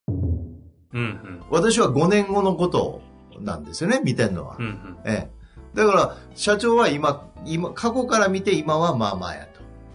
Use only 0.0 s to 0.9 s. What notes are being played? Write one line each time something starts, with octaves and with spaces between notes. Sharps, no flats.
F#2
E2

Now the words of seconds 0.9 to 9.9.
うんうん。私は5年後のこと なんですよね、見てんのは。うんうん。ええ。だから、社長は今、今、過去から見て今はまあまあやと。